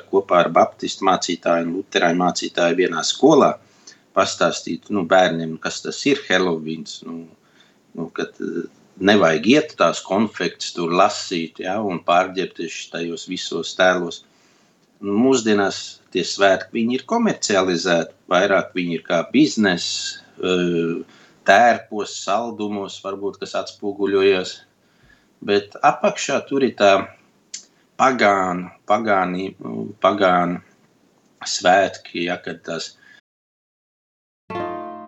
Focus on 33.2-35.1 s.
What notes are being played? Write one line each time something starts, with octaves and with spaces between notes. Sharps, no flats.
A3 D#4 F4